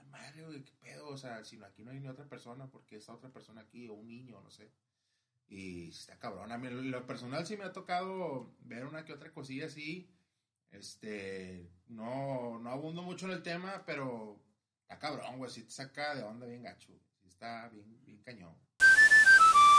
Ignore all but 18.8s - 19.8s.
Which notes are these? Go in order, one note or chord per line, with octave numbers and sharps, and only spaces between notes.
G6
A6
A6
G6
E6
D6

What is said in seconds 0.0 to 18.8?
madre, güey, qué pedo, o sea, si no, aquí no hay ni otra persona, porque está otra persona aquí, o un niño, no sé. Y está cabrón, a mí lo personal sí me ha tocado ver una que otra cosilla así, este, no, no abundo mucho en el tema, pero está cabrón, güey, si te saca de onda bien gacho, sí está bien, bien cañón.